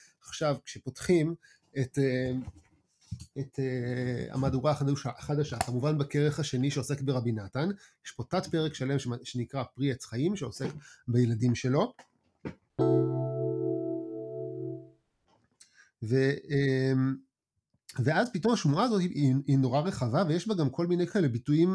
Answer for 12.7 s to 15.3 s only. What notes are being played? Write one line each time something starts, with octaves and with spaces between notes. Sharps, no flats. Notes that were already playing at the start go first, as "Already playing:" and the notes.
C3 E4 F#4 A4 E5